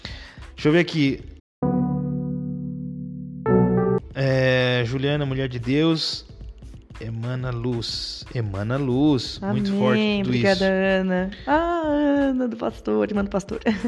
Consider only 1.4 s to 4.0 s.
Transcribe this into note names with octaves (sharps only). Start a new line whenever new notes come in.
D2 D3 F#3 B3
C2 B2 F#3 A4
G4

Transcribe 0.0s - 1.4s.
Deixa eu ver aqui.